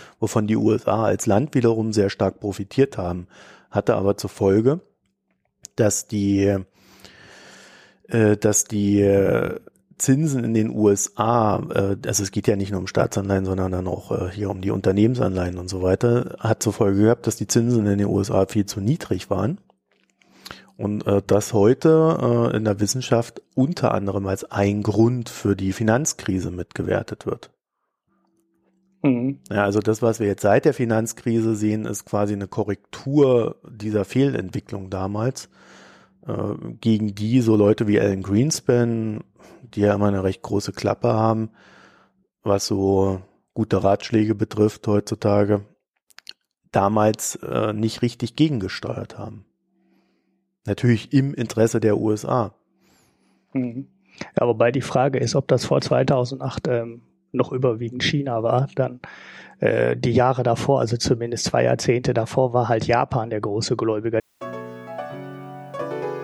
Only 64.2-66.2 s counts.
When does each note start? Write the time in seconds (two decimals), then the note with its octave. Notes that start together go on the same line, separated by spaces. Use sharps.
64.41 B2 C#5 E5
64.46 F#3
64.53 A4 C#5
64.87 E5 G#5
64.98 D5 F#5
65.10 C#3 F#3
65.74 C#5
65.79 C#3 E3 B4 D5
65.91 F#4 A4
66.02 G#4 B4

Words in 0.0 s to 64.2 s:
wovon die USA als Land wiederum sehr stark profitiert haben, hatte aber zur Folge, dass die, äh, dass die äh, Zinsen in den USA, äh, also es geht ja nicht nur um Staatsanleihen, sondern dann auch äh, hier um die Unternehmensanleihen und so weiter, hat zur Folge gehabt, dass die Zinsen in den USA viel zu niedrig waren und äh, das heute äh, in der Wissenschaft unter anderem als ein Grund für die Finanzkrise mitgewertet wird. Mhm. Ja, also das, was wir jetzt seit der Finanzkrise sehen, ist quasi eine Korrektur dieser Fehlentwicklung damals, gegen die so Leute wie Alan Greenspan, die ja immer eine recht große Klappe haben, was so gute Ratschläge betrifft heutzutage, damals äh, nicht richtig gegengesteuert haben. Natürlich im Interesse der USA. Mhm. Ja, wobei die Frage ist, ob das vor 2008 ähm, noch überwiegend China war. Dann äh, die Jahre davor, also zumindest zwei Jahrzehnte davor, war halt Japan der große Gläubiger